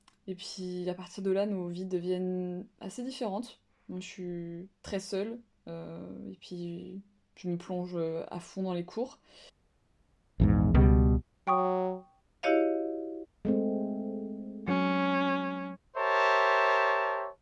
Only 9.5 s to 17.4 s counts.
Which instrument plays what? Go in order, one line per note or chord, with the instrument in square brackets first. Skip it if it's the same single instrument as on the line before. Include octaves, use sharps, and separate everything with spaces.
[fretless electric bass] A#1 E2 G#2
[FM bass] C#2 [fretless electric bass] B2 G3
[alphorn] F#3 [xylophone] G5 C#6 D#6
[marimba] E4 F#4 G4 C#5 D#5 F5
[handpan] G#3 A3 C4
[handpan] F#3 [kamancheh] C#4
[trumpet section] G4 A#4 C5 C#5 E5 A5